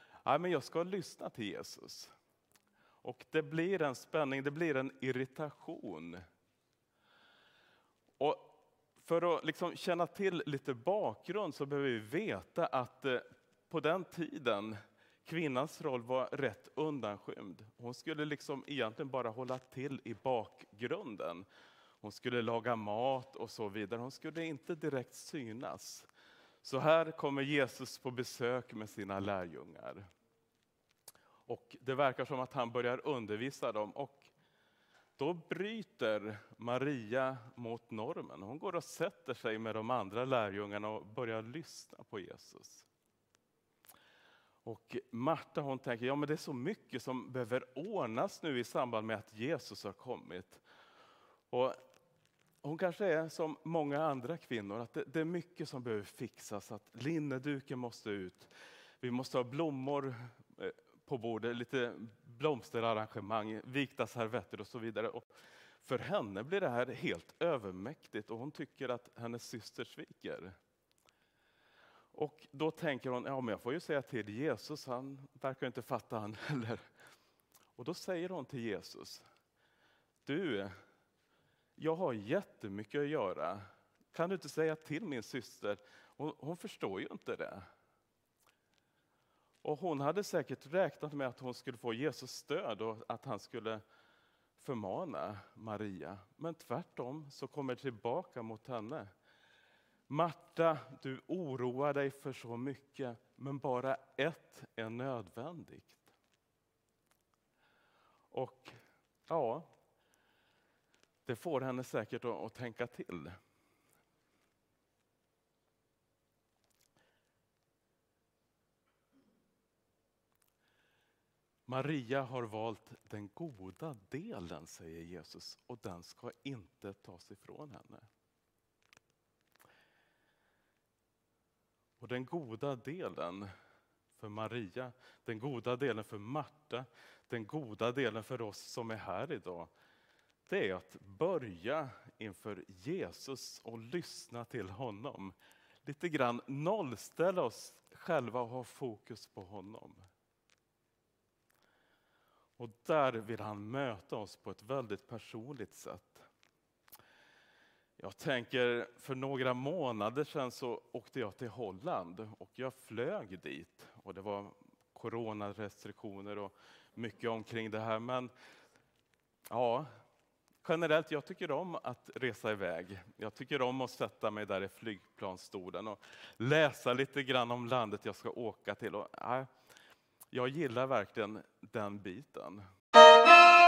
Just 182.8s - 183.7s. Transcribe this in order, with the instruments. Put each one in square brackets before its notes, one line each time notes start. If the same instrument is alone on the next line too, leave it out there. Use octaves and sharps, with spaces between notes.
[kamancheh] A#3 [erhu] D#5
[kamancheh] F4 [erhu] E6